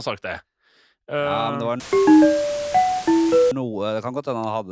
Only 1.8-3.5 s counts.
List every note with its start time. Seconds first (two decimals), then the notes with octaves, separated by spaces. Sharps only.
1.93 G4
2.07 D#4
2.22 D5
2.74 F#5
3.07 E4
3.32 B4